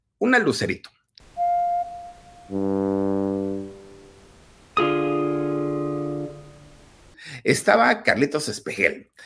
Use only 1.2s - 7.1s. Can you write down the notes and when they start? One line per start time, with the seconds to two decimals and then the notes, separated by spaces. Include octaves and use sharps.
1.38 F5
2.51 G2
4.77 D3 F4 G#4 D#6